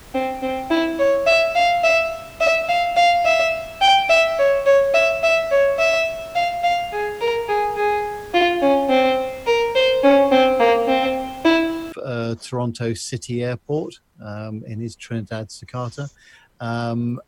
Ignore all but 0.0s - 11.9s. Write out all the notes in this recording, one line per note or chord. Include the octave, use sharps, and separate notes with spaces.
C4
C4
E4
C#5
E5
F5
E5
E5
F5
F5
E5
G5
E5
C#5
C#5
E5
E5
C#5
E5
F5
F5
G#4
A#4
G#4
G#4
F4
C#4
C4
A#4
C5
C#4
C4
A#3
C4
E4